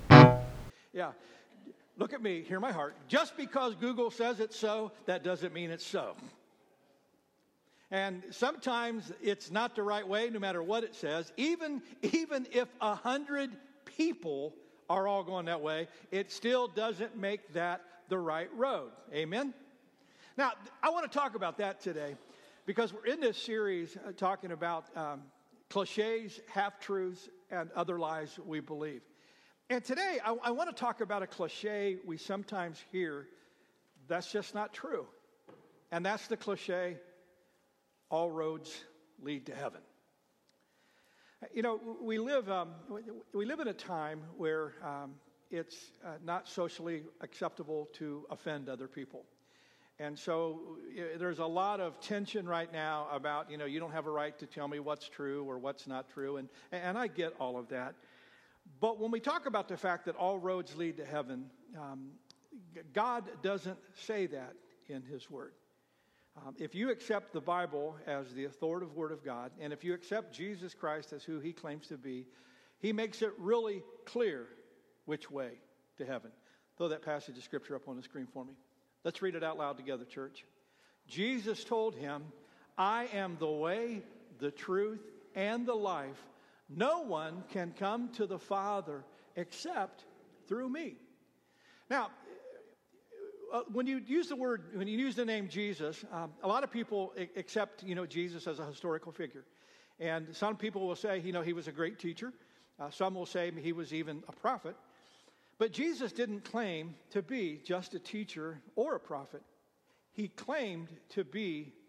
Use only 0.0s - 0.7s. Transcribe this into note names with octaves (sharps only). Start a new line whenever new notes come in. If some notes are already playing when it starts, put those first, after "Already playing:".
B2 D3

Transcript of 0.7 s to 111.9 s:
Yeah. Look at me, hear my heart. Just because Google says it's so, that doesn't mean it's so. And sometimes it's not the right way, no matter what it says. Even, even if a hundred people are all going that way, it still doesn't make that the right road. Amen? Now, I want to talk about that today because we're in this series uh, talking about um, cliches, half truths, and other lies we believe. And today, I, I want to talk about a cliche we sometimes hear that's just not true. And that's the cliche all roads lead to heaven. You know, we live, um, we live in a time where um, it's uh, not socially acceptable to offend other people. And so there's a lot of tension right now about, you know, you don't have a right to tell me what's true or what's not true. And, and I get all of that. But when we talk about the fact that all roads lead to heaven, um, God doesn't say that in His Word. Um, if you accept the Bible as the authoritative Word of God, and if you accept Jesus Christ as who He claims to be, He makes it really clear which way to heaven. Throw that passage of Scripture up on the screen for me. Let's read it out loud together, church. Jesus told him, I am the way, the truth, and the life. No one can come to the Father except through me. Now, uh, when you use the word, when you use the name Jesus, um, a lot of people accept, you know, Jesus as a historical figure. And some people will say, you know, he was a great teacher. Uh, some will say he was even a prophet. But Jesus didn't claim to be just a teacher or a prophet. He claimed to be